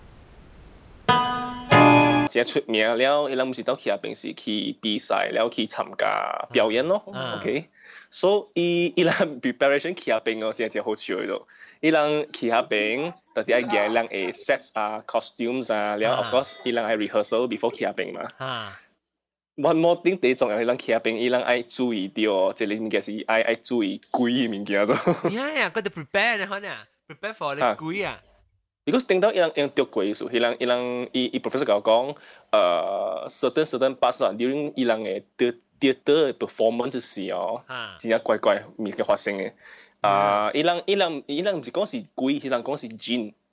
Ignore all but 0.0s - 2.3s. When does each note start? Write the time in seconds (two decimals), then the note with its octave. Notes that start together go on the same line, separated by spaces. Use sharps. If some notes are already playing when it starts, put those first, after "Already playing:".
1.09 B3
1.71 B2 G#3 D4 F4 G#5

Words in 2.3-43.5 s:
真系出名了，伊咱唔是到去下边是去比赛，了去参加表演咯。OK，所以伊咱 preparation 去下边哦，先系好笑咯。伊咱去下边，特啲系嘢，咱诶 sets 啊、costumes 啊，了 of course 伊咱系 rehearsal before 去下边嘛。啊。one more thing 第一重要系咱企下边，伊咱爱注意到，即系应该是爱爱注意贵嘅物件咯。呀呀，佢哋 prepare 咧，可能 prepare for 你贵啊。because 听到伊人用着贵数，伊人伊人伊伊 professor 讲讲，诶 certain certain parts 啊，during 伊人嘅 theatre performance 时哦，真系怪怪物嘅发生嘅。啊，伊人伊人伊人唔是讲是贵，伊人讲是 jin。